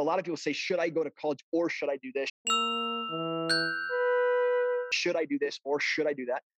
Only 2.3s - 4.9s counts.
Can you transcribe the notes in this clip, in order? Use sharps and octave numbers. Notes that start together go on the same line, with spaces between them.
A#3 E6 F7
E3
F#6 G6
B4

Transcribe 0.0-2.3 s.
A lot of people say, should I go to college or should I do this?